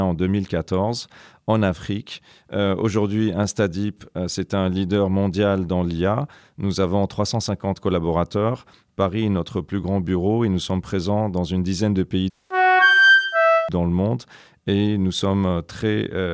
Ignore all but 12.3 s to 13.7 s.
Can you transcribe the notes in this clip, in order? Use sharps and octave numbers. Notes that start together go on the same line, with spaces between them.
F#4
G6
E5